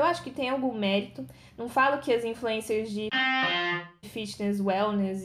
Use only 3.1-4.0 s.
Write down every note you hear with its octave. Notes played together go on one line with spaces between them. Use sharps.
C4
F3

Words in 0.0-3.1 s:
acho que tem algum mérito. Não falo que as influências de